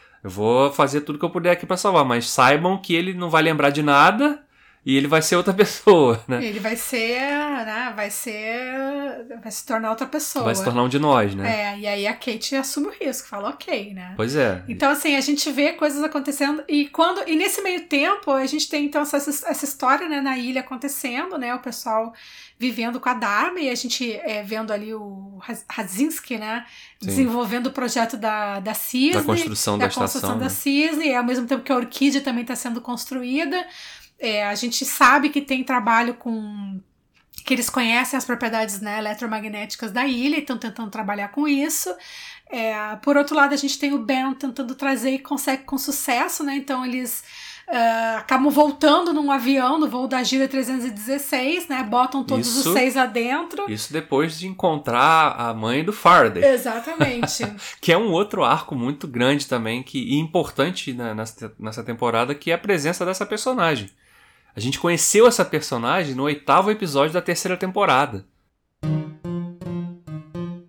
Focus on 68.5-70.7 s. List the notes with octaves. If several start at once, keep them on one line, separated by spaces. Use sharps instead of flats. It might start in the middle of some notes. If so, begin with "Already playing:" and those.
D#3 F#3
F3
F#3
F3
D#3
F3